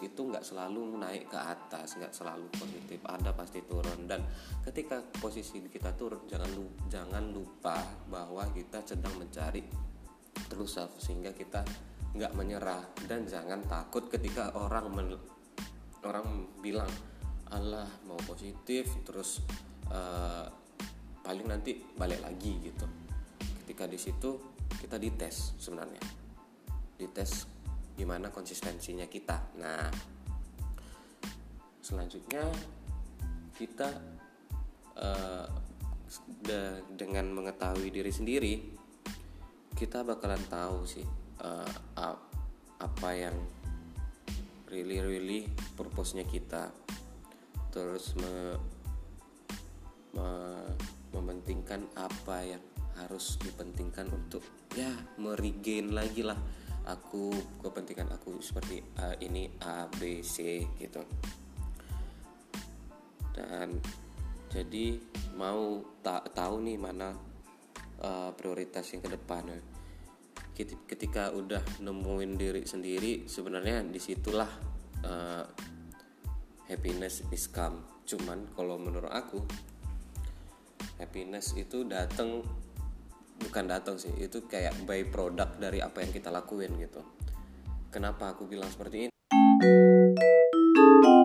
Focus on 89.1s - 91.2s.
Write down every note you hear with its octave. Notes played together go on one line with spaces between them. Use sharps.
A3 C#4 G5
F#3 F#4 B4
B4 E5
E4
C#4 D#4 G#4 A4 A5 D#6
C4 F4 D#5 F#5 G5